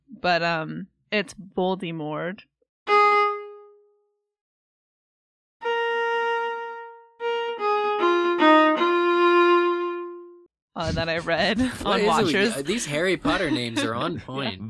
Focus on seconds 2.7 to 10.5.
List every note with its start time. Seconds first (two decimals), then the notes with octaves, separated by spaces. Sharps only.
2.88 G#4
5.63 A#4
7.21 A#4
7.60 G#4
7.99 F4
8.39 D#4
8.78 F4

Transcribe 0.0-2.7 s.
But um, it's Voldemort